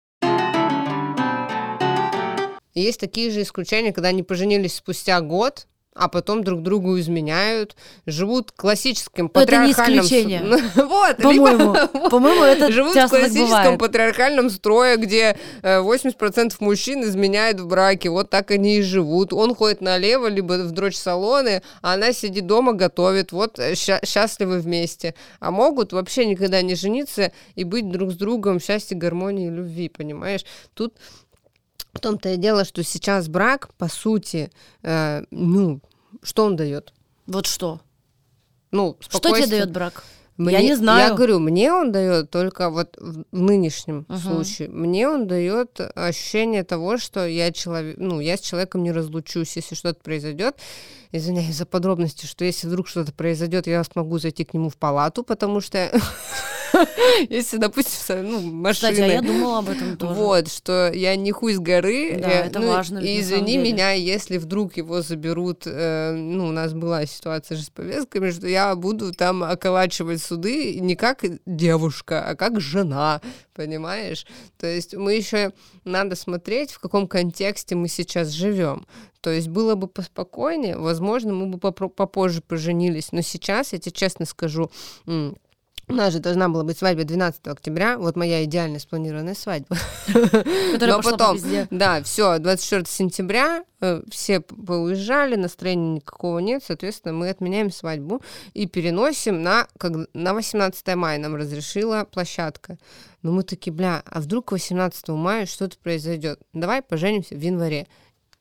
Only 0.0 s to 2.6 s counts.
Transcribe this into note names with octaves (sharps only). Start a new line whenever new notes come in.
C3 F3 G#3 F4
F#4
D3 F#3 A3 E4
C#4
D3 G3
B2 G3 C4
B2 F#3 A3
C#3 F3 G#3 F#4
G4
A#2 F#3 A3 G4
G4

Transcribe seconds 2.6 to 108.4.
Есть такие же исключения, когда они поженились спустя год, а потом друг другу изменяют, живут классическим Но это не исключение. Вот, По-моему, либо- по-моему, это Живут в классическом бывает. патриархальном строе, где э, 80% мужчин изменяют в браке. Вот так они и живут. Он ходит налево, либо в дрочь-салоны, а она сидит дома, готовит. Вот э, ща- счастливы вместе. А могут вообще никогда не жениться и быть друг с другом в счастье, гармонии любви, понимаешь? Тут в том-то и дело, что сейчас брак, по сути, э, ну, что он дает? Вот что? Ну, Что тебе дает брак? Мне- я не знаю. Я говорю, мне он дает только вот в нынешнем Мгм. случае. Мне он дает ощущение того, что я человек, ну, я с человеком не разлучусь, если что-то произойдет. Извиняюсь за подробности, что если вдруг что-то произойдет, я смогу зайти к нему в палату, потому что Если, допустим, ну, машина... Кстати, а я думала об этом тоже. Вот, что я не хуй с горы. Да, э, это ну, важно И извини меня, если вдруг его заберут, э, ну, у нас была ситуация же с повестками, что я буду там околачивать суды не как девушка, а как жена, понимаешь? То есть мы еще надо смотреть, в каком контексте мы сейчас живем. То есть было бы поспокойнее, возможно, мы бы попозже поженились. Но сейчас, я тебе честно скажу, у нас же должна была быть свадьба 12 октября, вот моя идеально спланированная свадьба. Которая Но по потом, да, все, 24 сентября э, все поуезжали, настроения никакого нет, соответственно, мы отменяем свадьбу и переносим на, как, на 18 мая, нам разрешила площадка. Но мы такие, бля, а вдруг 18 мая что-то произойдет? Давай поженимся в январе.